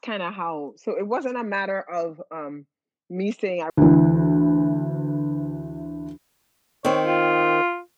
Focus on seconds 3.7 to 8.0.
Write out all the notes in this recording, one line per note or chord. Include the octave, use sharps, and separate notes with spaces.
D2 E3
D#3 C4 C#5
F4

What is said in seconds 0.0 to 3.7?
kind of how. So it wasn't a matter of um, me saying I